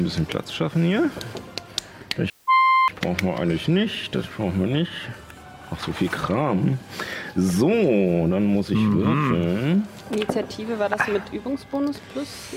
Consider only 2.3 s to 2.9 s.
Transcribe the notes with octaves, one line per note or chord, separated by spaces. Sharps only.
C6